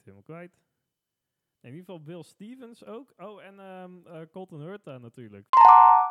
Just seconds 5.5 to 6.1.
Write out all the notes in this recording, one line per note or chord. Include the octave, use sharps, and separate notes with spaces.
F#5 A5 A#5 C6 D6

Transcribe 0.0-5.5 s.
helemaal kwijt. In ieder geval Will Stevens ook. Oh, en ehm eh, Colton Hurta natuurlijk,